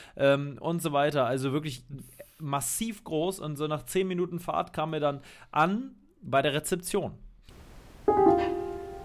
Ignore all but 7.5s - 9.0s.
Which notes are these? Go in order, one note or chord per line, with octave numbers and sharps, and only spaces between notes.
G#4
G4
F4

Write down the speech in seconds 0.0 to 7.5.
ähm, und so weiter. Also wirklich massiv groß und so nach 10 Minuten Fahrt kamen wir dann an bei der Rezeption.